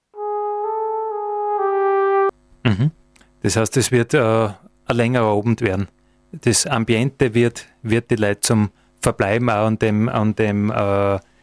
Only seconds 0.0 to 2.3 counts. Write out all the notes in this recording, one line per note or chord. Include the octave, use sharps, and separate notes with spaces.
G#4
A4
G#4
G4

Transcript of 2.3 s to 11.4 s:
Mhm. Das heißt, es wird äh, ein längerer Abend werden. Das Ambiente wird, wird die Leute zum Verbleiben auch an dem, an dem äh,